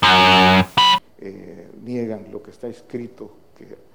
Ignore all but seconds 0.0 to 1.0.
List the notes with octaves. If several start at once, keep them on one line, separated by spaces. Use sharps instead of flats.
F#2
F#3 B5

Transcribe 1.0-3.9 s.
eh, niegan lo que está escrito, que